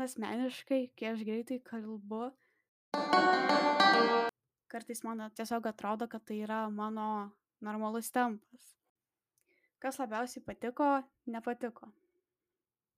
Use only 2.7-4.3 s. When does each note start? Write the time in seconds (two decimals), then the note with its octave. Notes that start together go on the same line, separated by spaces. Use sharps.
2.94 D4
3.13 F#4
3.33 C4
3.49 D4
3.80 G4
3.93 A#3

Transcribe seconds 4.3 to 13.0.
kartais man tiesiog atrodo, kad tai yra mano normalus tempas. Kas labiausiai patiko, nepatiko.